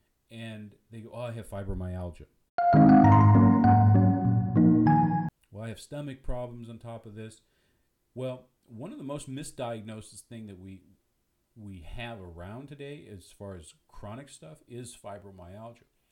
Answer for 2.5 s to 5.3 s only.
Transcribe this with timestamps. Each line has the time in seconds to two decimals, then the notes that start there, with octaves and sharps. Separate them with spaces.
2.58 F5
2.73 D#3 G#3 C4 D#4 F5
2.89 F#5
3.04 G#2 A#5
3.12 C6
3.21 A#5
3.35 F#3 A#3 C#4
3.64 G#2 F#5
3.94 F#3 C#4
4.25 A#2
4.56 F3 A#3 D#4
4.86 D#3 G#5